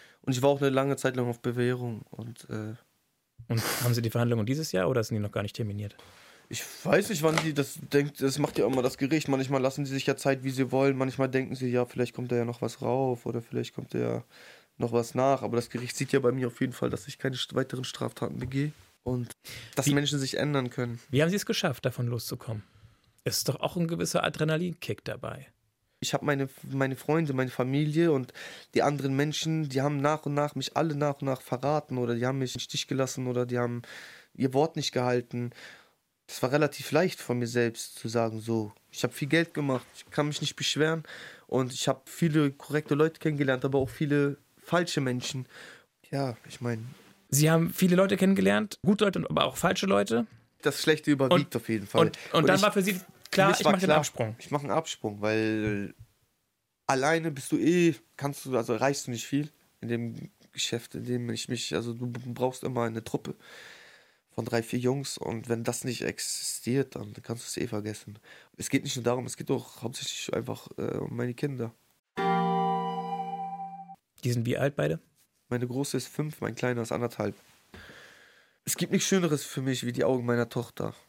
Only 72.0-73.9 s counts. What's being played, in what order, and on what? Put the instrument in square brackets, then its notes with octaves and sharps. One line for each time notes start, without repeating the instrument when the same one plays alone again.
[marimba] F3 [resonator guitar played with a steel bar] A#3 G4 [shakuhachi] G5 [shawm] B5